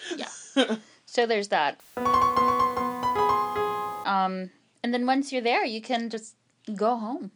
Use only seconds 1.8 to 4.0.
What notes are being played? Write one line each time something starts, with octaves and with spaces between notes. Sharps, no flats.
B3
C#6
C6
C#6
B3 C6
C#6
C6
B3 C6
B5
G#4 B5
C6
G#4